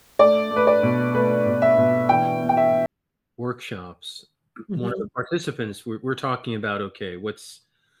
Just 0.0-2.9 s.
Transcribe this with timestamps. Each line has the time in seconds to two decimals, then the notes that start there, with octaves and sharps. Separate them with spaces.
0.19 A3 D5
0.51 A3
0.56 B4
0.67 D5
0.83 B2
1.14 A3 B4
1.46 B2
1.62 E5
1.77 B2
2.09 E3 G5
2.41 B3
2.49 G5
2.57 E5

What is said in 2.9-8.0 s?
workshops, mm-hmm. one of the participants we're, we're, talking about okay, what's